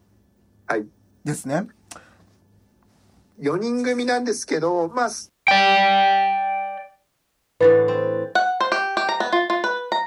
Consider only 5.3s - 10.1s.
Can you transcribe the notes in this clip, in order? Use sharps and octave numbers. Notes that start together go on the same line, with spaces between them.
D5 G5
A2 D3 E3 B4 A6
C4
F#5
C5
G4
G4
A#5
B3
F4
F4
B4
A#5